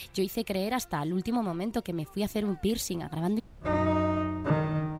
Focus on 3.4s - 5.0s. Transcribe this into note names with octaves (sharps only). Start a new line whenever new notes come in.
F#2 D#4
D#3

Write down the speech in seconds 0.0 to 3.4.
yo hice creer hasta el último momento que me fui a hacer un piercing, grabando